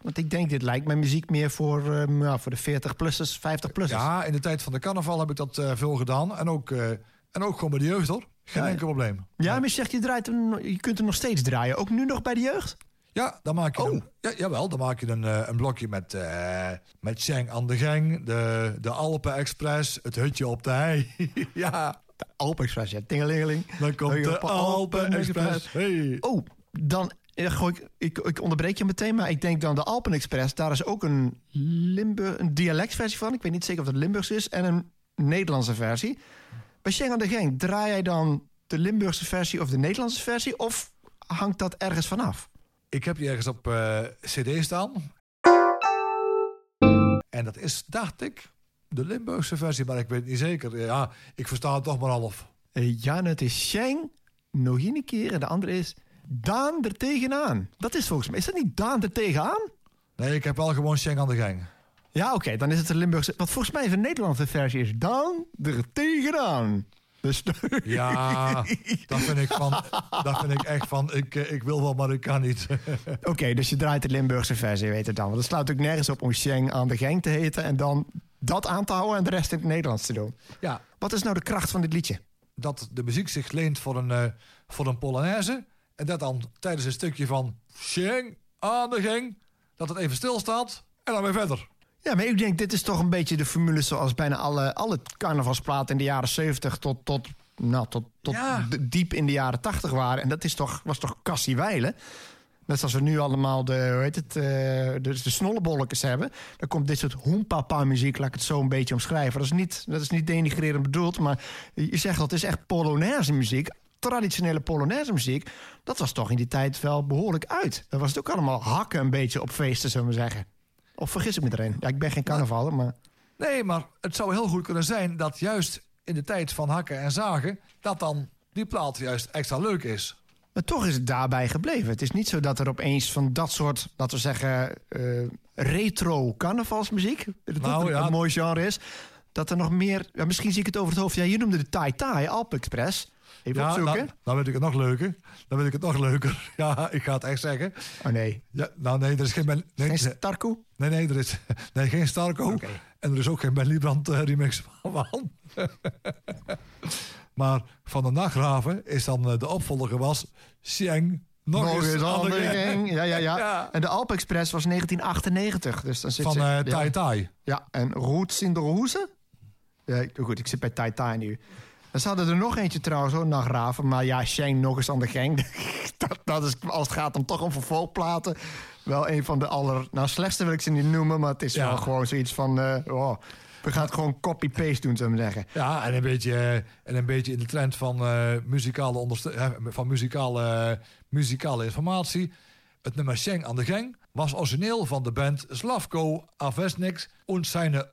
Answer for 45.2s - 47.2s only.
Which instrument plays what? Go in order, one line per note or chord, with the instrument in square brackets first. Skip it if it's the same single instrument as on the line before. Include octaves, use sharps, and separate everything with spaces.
[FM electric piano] F4 G4 B4 C#5 D5
G4 A4 E6
G1 A2 D#3 C4 D6 E6